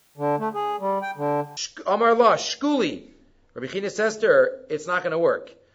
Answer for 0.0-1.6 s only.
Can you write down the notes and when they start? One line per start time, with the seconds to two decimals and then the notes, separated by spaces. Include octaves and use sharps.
0.17 D3
0.39 A3
0.54 G#4
0.80 G3
1.02 G5
1.17 D3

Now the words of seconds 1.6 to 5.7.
Amar la, shkuli. Rabbi Chanina says to her, it's not going to work.